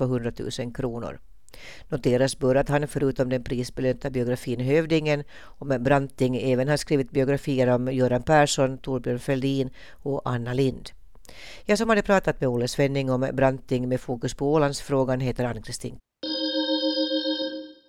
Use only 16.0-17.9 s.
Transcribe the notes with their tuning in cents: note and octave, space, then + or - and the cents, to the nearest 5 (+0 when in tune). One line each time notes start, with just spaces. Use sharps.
D#4 -10 C5 +30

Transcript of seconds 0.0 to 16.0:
100 000 kronor. Noteras bör att han förutom den prisbelönta biografin Hövdingen om Branting även har skrivit biografier om Göran Persson, Torbjörn Fälldin och Anna Lind. Jag som hade pratat med Olle Svenning om Branting med fokus på Ålandsfrågan heter Ann-Kristin